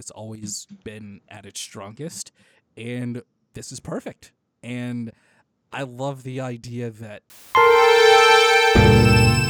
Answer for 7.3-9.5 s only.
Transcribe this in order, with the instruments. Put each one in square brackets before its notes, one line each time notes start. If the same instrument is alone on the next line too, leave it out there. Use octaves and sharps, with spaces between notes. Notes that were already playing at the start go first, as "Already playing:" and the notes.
[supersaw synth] A4 G5 [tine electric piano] A#4 A5 C6
[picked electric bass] C#2 G2 A#2 [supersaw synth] E7